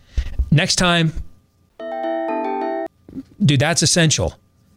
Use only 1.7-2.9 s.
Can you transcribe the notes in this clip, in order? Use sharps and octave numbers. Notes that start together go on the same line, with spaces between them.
B3 E4 A4 E5
G5
E4 E5
B3 D4 G4 A4 A5
G4 G5
E4 E5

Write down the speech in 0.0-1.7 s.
next time,